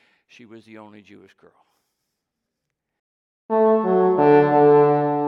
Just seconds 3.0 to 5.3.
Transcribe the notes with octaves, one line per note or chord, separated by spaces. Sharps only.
A3
F#3
D3
D3